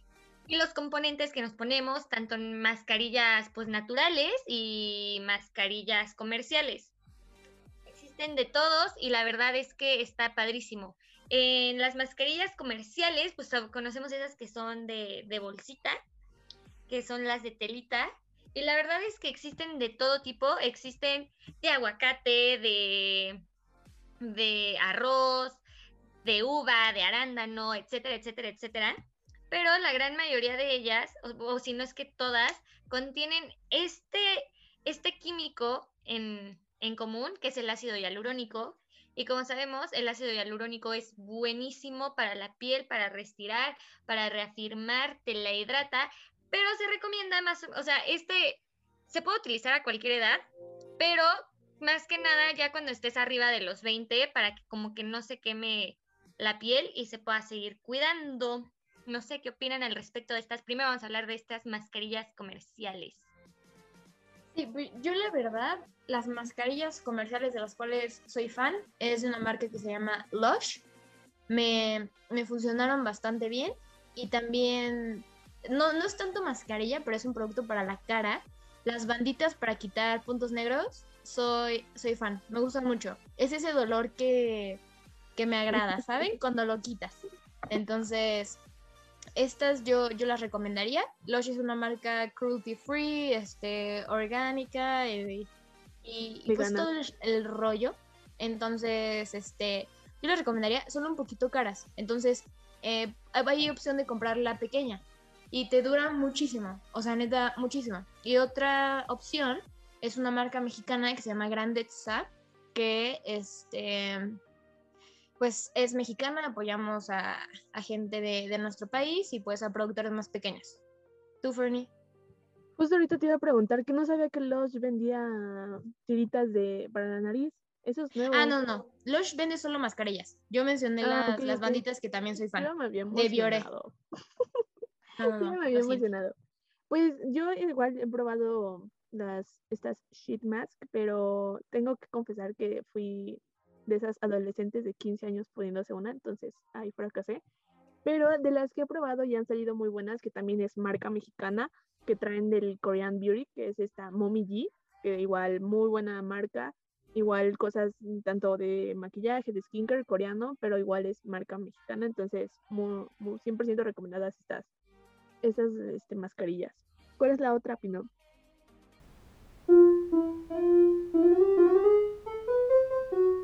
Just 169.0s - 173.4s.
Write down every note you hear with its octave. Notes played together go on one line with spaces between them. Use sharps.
F4
E4
E4
F4
E4
F4
F#4
G4
F4
F#4
G4
G#4
A4
B4
C5
C5
F#4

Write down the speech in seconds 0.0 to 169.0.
y los componentes que nos ponemos, tanto en mascarillas pues naturales y mascarillas comerciales. Existen de todos y la verdad es que está padrísimo. En las mascarillas comerciales, pues conocemos esas que son de, de bolsita, que son las de telita. Y la verdad es que existen de todo tipo, existen de aguacate, de, de arroz, de uva, de arándano, etcétera, etcétera, etcétera. Pero la gran mayoría de ellas, o, si no es que todas, contienen este, este químico en, en común, que es el ácido hialurónico. Y como sabemos, el ácido hialurónico es buenísimo para la piel, para respirar, para reafirmar, te la hidrata, pero se recomienda más, o sea, este se puede utilizar a cualquier edad, pero más que nada ya cuando estés arriba de los 20 para que como que no se queme la piel y se pueda seguir cuidando. No sé qué opinan al respecto de estas. Primero vamos a hablar de estas mascarillas comerciales. Sí, yo la verdad, las mascarillas comerciales de las cuales soy fan es de una marca que se llama Lush. Me, me funcionaron bastante bien y también, no, no es tanto mascarilla, pero es un producto para la cara. Las banditas para quitar puntos negros, soy, soy fan, me gustan mucho. Es ese dolor que, que me agrada, ¿saben? Cuando lo quitas. Entonces, estas yo, yo las recomendaría. Lush es una marca cruelty free, este, orgánica y, y- y pues todo el, el rollo. Entonces, este, yo las recomendaría. Son un poquito caras. Entonces, eh, hay opción de comprar la pequeña. Y te dura muchísimo. O sea, neta, muchísimo. Y otra opción es una marca mexicana que se llama Grande Zap, que este pues es mexicana, apoyamos a, a gente de, de nuestro país y pues a productores más pequeños. ¿Tú, Fernie? Justo ahorita te iba a preguntar que no sabía que Lush vendía tiritas de para la nariz. Eso es nuevo. Ah, no, no. Lush vende solo mascarillas. Yo mencioné Ah, las, ok, las ok. banditas que también soy fan. Yo me había de emocionado. No, no, Sí, no, me había emocionado. Pues yo igual he probado las, estas sheet mask, pero tengo que confesar que fui de esas adolescentes de 15 años poniéndose una, entonces ahí fracasé. Pero de las que he probado ya han salido muy buenas, que también es marca mexicana, que traen del Korean Beauty, que es esta Mommy G, que igual muy buena marca, igual cosas tanto de maquillaje, de skincare coreano, pero igual es marca mexicana, entonces muy, muy 100% recomendadas estas, estas este, mascarillas. ¿Cuál es la otra, Pino?